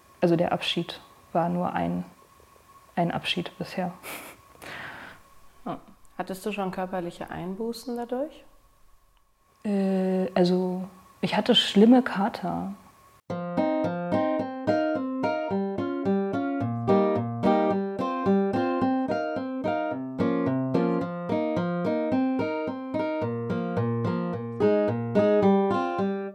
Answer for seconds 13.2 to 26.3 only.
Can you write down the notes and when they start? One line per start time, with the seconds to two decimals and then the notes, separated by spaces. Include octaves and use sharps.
13.30 F3
13.57 C4 D#4
13.84 F3
14.12 C4 D#4
14.39 C4
14.67 D#4 A#4 F5
14.95 C4
15.23 D#4 A#4 F5
15.50 G3
15.78 C#4 F4
16.05 G3
16.33 C#4 F4
16.60 A#2
16.87 G3 A#3 D#4 G4
17.15 A#2
17.43 G3 A#3 D#4 G4
17.70 G3
17.99 C4 F4 C5
18.26 G3
18.53 C4 F4 C5
18.81 C4
19.08 D#4 A#4 F5
19.36 C4
19.64 D#4 A#4 F5
19.91 C3
20.18 F3 A#3 C#4 F4
20.46 C3
20.74 F3 A#3 C#4 F4
21.01 F3
21.29 A#3 D#4
21.56 F3
21.85 A#3 D#4
22.12 C4
22.39 D#4 A#4
22.67 C4
22.94 D#4
22.99 A#4
23.21 A#2
23.50 F3 A#3
23.77 A#2
24.04 F3 A#3
24.33 A#2
24.60 G#3 D#4 G#4
24.88 A#2
25.15 G#3 D#4 G#4
25.42 G3
25.71 C4 F4
25.98 G3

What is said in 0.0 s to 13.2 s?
Also der Abschied war nur ein, ein Abschied bisher. Hattest du schon körperliche Einbußen dadurch? Äh, also ich hatte schlimme Kater.